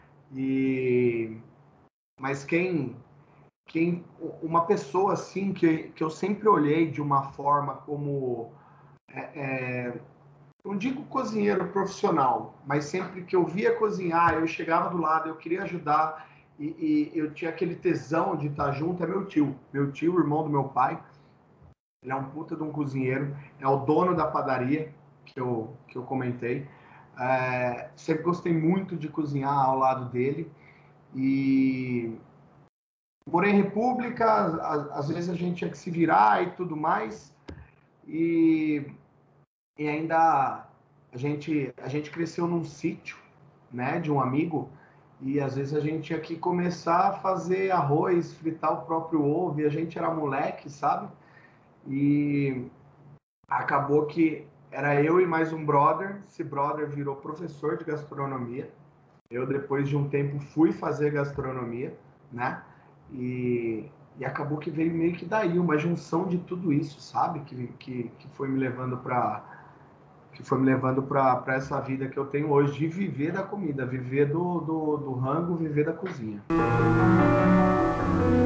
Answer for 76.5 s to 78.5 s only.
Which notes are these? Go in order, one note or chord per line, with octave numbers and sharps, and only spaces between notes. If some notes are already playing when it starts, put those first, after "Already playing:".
Already playing: E3
A#2
A#2
F#3
D4
F#3
F#3
E3
F#2
B3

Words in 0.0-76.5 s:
E mas quem quem uma pessoa assim que, que eu sempre olhei de uma forma como é, é, não digo cozinheiro profissional, mas sempre que eu via cozinhar, eu chegava do lado, eu queria ajudar e, e, eu tinha aquele tesão de estar junto, é meu tio. Meu tio, irmão do meu pai, ele é um puta de um cozinheiro, é o dono da padaria que eu, que eu comentei. É, sempre gostei muito de cozinhar ao lado dele e morei em República, às, às vezes a gente tinha que se virar e tudo mais. E e ainda a gente a gente cresceu num sítio, né, de um amigo e às vezes a gente tinha que começar a fazer arroz, fritar o próprio ovo, e a gente era moleque, sabe? E acabou que era eu e mais um brother, esse brother virou professor de gastronomia. Eu depois de um tempo fui fazer gastronomia, né? E, e acabou que veio meio que daí uma junção de tudo isso, sabe? Que, que, que foi me levando para que foi me levando para essa vida que eu tenho hoje de viver da comida, viver do, do, do, rango, viver da cozinha.